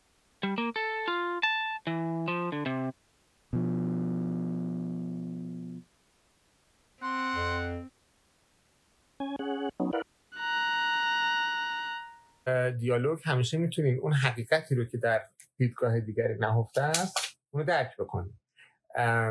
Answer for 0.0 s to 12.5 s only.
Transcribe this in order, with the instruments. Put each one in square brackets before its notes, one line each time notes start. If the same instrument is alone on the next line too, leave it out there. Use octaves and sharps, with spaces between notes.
[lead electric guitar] G3
A#3
A4
F4
A5
E3
F3
D3
C3
[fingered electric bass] B2 F3
[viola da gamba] C4 [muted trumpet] F#5 [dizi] C6
[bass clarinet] F2
[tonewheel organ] C#4 G#5
C#4 G#4 F#5
F#3 B3 C#4 D#4
E4 A#4 B4 D5 F5 F#5
[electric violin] A#5 F#6